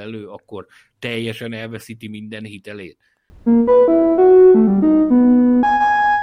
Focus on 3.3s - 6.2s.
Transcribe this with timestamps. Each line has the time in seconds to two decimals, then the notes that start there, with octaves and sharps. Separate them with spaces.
3.46 A#3
3.67 B4
3.88 E4
4.18 F#4
4.54 A3
4.67 G3
4.82 D#4
5.10 B3
5.63 G#5
5.80 G#5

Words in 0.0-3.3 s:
elő, akkor teljesen elveszíti minden hitelét.